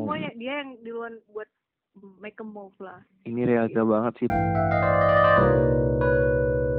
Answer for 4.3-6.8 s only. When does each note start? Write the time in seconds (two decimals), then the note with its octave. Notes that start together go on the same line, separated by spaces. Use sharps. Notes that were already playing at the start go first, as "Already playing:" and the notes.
Already playing: A1 G2 E3 A3 F5 G5
4.55 E5 F#5
4.71 D#5 F5
4.82 C5 D5
4.93 D5
5.01 D#5
5.09 D5
5.17 D#5
5.24 C5 D5
5.36 C2 A#2 G3 A#3 D#4 B4 C#5
6.01 B4 C#5